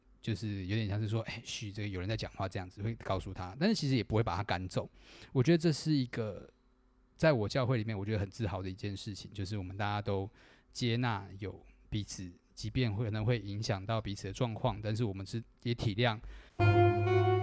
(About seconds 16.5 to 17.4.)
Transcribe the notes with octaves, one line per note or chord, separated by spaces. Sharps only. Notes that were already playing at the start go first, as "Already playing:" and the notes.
G#2 F4
F#4